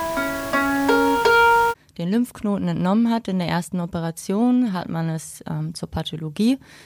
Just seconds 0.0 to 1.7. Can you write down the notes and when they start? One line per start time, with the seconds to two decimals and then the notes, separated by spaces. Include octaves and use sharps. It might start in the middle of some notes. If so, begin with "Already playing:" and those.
Already playing: E4
0.17 C#4
0.53 C#4
0.89 A#4
1.25 A#4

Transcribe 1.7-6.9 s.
den Lymphknoten entnommen hat in der ersten Operation, hat man es ähm, zur Pathologie,